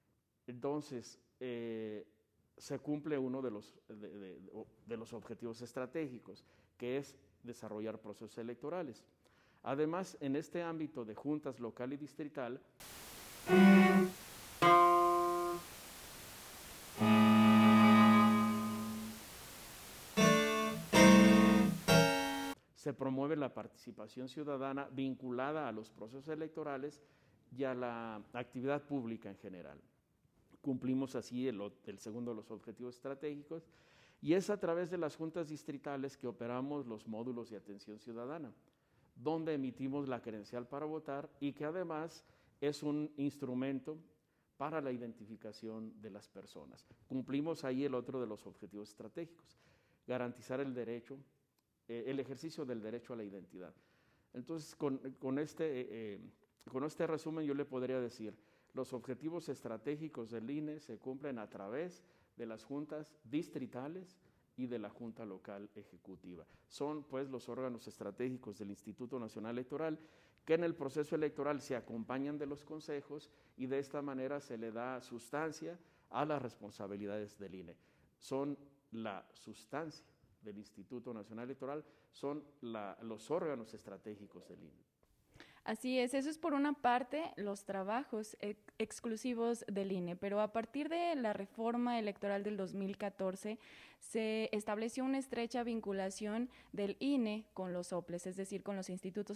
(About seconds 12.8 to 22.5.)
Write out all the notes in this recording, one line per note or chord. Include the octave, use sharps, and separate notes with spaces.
F3 G3 F#4
F3
A2 G#3
A3 D4
C2 C3 A3 D#4 C5 A#5
C#4 A#4 E5 G5